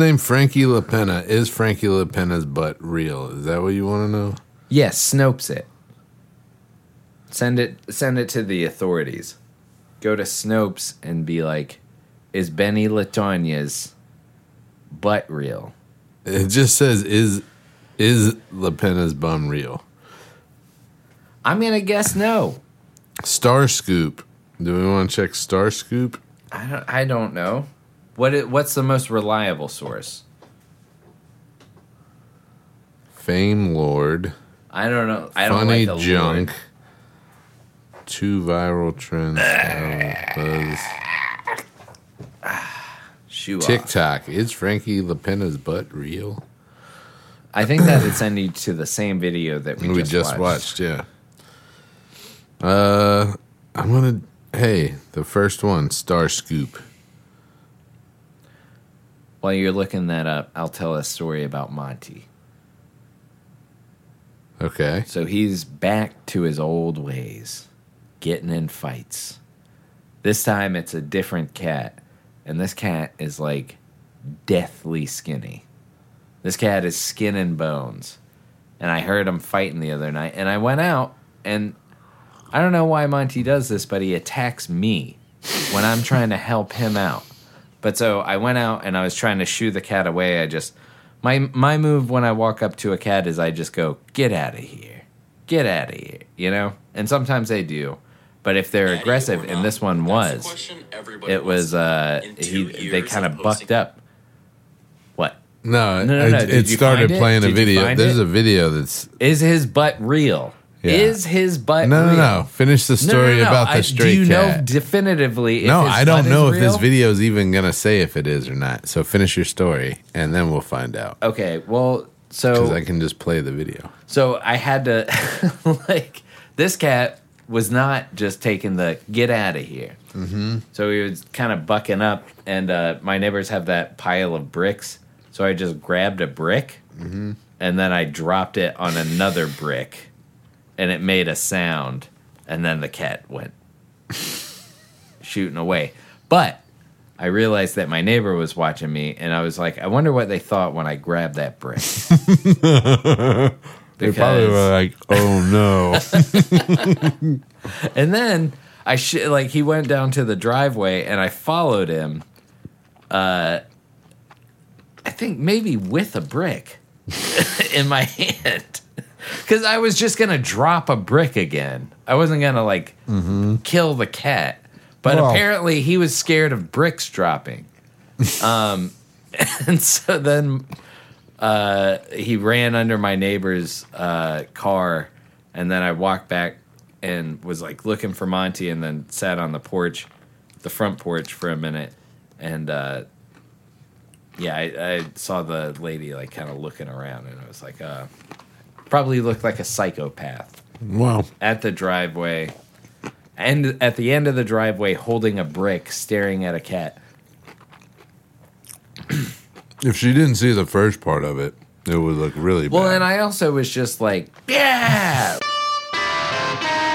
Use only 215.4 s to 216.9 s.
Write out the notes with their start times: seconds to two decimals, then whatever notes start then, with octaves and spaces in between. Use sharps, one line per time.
215.42 D5
215.94 E4 D5
216.32 C#3 C5
216.62 D#4 E4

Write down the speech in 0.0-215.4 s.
name? Frankie LaPenna. Is Frankie LaPenna's butt real? Is that what you want to know? Yes, Snopes it. Send it. Send it to the authorities. Go to Snopes and be like, "Is Benny Latonia's butt real?" It just says is is LaPenna's bum real? I'm gonna guess no. Star Scoop. Do we want to check Star Scoop? I don't. I don't know. What? i- What's the most reliable source? Fame Lord. I don't know. I don't Funny like junk. Lord. Two viral trends. Shoe off. TikTok. Is Frankie LaPenna's butt real? I think that it's sending to the same video that we, We, just, just, watched. watched. yeah. Uh, I'm gonna. Hey, the first one, Star Scoop. While you're looking that up, I'll tell a story about Monty. Okay. So he's back to his old ways, getting in fights. This time it's a different cat, and this cat is like deathly skinny. This cat is skin and bones. And I heard him fighting the other night, and I went out, and I don't know why Monty does this, but he attacks me when I'm trying to help him out. But so I went out and I was trying to shoo the cat away. I just my my move when I walk up to a cat is I just go, "Get out of here. Get out of here." You know? And sometimes they do. But if they're Daddy aggressive or and this one was, it was uh he they kind of of bucked up. What? No, No, no, it, no. it Did started find it? playing a video. There's it? a video that's Is his butt real? Yeah. Is his butt no, no, real? no. Finish the No, no, story no, no. about I- the stray Do you know cat. definitively? If no, his I don't butt know is if this video is even gonna say if it is or not. So finish your story, and then we'll find out. Okay, well, so Because I can just play the video. So I had to like this cat was not just taking the get out of here. Mm-hmm. So he was kind of bucking up, and uh, my neighbors have that pile of bricks. So I just grabbed a brick, Mm-hmm. and then I dropped it on another brick, and it made a sound, and then the cat went shooting away. But I realized that my neighbor was watching me, and I was like, I wonder what they thought when I grabbed that brick. They probably Because- were like, "Oh no!" And then I sh- like he went down to the driveway and I followed him. Uh, I think maybe with a brick in my hand because I was just gonna drop a brick again. I wasn't gonna like kill the cat, but Well- apparently he was scared of bricks dropping. Um, and so then uh, he ran under my neighbor's uh, car, and then I walked back and was like looking for Monty, and then sat on the porch, the front porch for a minute, and uh, yeah, I, I saw the lady like kind of looking around, and I was like, uh, probably looked like a psychopath. Well, at the driveway, and at the end of the driveway, holding a brick, staring at a cat. if she didn't see the first part of it, it would look really Well, bad. Well, and I also was just like, yeah,